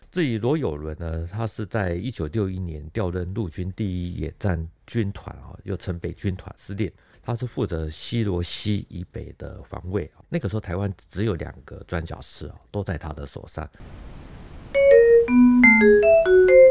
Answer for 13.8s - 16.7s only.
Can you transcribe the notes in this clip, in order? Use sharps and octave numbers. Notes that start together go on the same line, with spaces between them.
C#5
A#4
B3
A3
G#4
E5
F#4
C5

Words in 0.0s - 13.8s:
至于罗有伦呢，他是在一九六一年调任陆军第一野战军团啊，又称北军团司令。他是负责西罗西以北的防卫啊。那个时候台湾只有两个装甲师啊，都在他的手上。